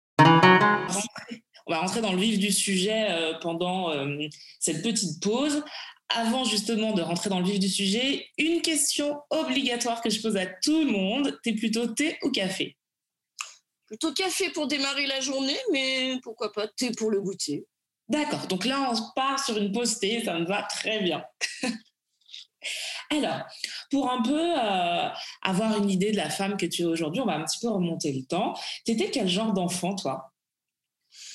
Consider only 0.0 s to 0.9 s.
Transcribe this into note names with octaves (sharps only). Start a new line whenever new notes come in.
D#3
E3
F#3
G#3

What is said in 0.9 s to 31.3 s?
rentrer, on va rentrer dans le vif du sujet euh, pendant euh, cette petite pause avant justement de rentrer dans le vif du sujet, une question obligatoire que je pose à tout le monde. T'es plutôt thé ou café? Plutôt café pour démarrer la journée, mais pourquoi pas thé pour le goûter. D'accord, donc là on part sur une pause thé, ça me va très bien. Alors, pour un peu euh, avoir une idée de la femme que tu es aujourd'hui, on va un petit peu remonter le temps. T'étais quel genre d'enfant, toi?